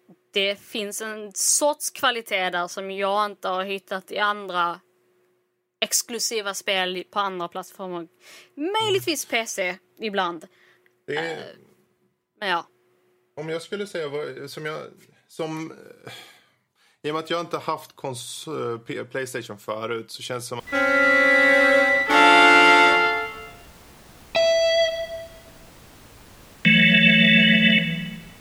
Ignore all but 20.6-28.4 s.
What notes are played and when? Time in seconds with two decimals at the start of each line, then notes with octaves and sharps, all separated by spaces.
20.73 C4 C#4 B6
22.09 F3 C#4 D4 A4 F5
24.36 E5
26.65 E3 F#3 A3